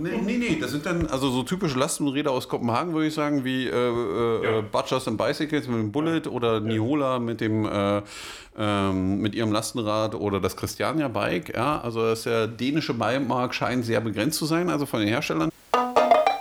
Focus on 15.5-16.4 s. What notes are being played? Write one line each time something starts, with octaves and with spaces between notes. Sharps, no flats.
B3
F3 B3 D#5
D#5 F5
G5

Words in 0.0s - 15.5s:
Nee, nee, nee, das sind dann also so typische Lastenräder aus Kopenhagen, würde ich sagen, wie äh, äh, ja. Butchers and Bicycles mit dem Bullet oder Nihola mit dem äh, ähm, mit ihrem Lastenrad oder das Christiania Bike. Ja, also das der dänische Beimarkt scheint sehr begrenzt zu sein, also von den Herstellern